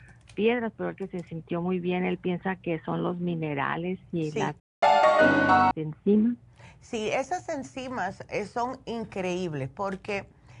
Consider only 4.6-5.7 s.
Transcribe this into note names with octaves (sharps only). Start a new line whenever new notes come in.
D5 F5 F#5 G#5 A5
D#5 C#6 A#6
G1 B3 C#4 D#4 F#6
F#5 A#5 C#6 E6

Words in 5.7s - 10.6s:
enzimas. Sí, esas enzimas eh, son increíbles porque